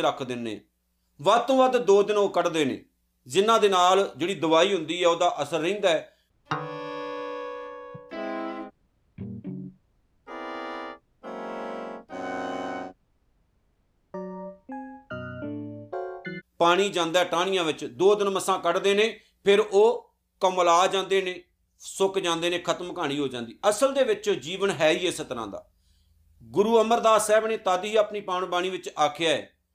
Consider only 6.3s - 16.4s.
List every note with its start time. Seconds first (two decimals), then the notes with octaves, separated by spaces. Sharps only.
6.51 D3 D#3 D4 B4 C#5 A#5
8.13 G#3 C4 E4
9.18 F#2 A#2 G3 A#3
9.44 C#3 F#3 D4
10.28 B3 C4 E4 G#4 A#4 D5
11.24 F#3 G#3 A#3 C4 C#4 E4
12.10 F#2 A#2 C4 D#4 F#5
14.14 F#3 D5 A#5
14.69 C4 G#5
15.10 F#2 B2 D#5 F6 F#6
15.42 A2 A3 D4
15.92 F#4 A4 C5 C#5 F5 G5
16.25 E3 F#3 F#6 A6 C7